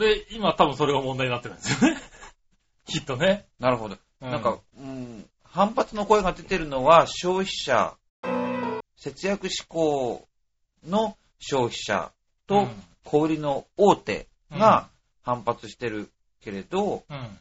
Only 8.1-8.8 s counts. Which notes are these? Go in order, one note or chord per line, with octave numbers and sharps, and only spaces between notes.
B2 F#3 B3 C5
D5
C5
B4
A3 A#4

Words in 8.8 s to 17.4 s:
節約志向の消費者と小売りの大手が反発してるけれど、うん、うん。